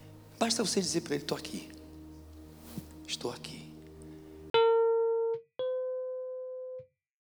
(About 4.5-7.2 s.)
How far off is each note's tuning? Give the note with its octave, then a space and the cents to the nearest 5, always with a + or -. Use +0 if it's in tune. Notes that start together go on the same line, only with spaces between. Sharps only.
A#4 -35
C5 -40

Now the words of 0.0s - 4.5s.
Basta você dizer para ele: Estou aqui. Estou aqui.